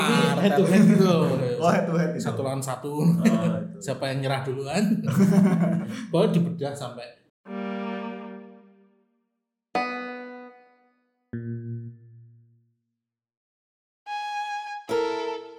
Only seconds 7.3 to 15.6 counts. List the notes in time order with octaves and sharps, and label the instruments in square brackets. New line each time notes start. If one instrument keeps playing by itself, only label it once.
[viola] G3 A#3
[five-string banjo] B3
[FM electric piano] A#2
[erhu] G#5
[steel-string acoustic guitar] E4 A#4 [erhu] A4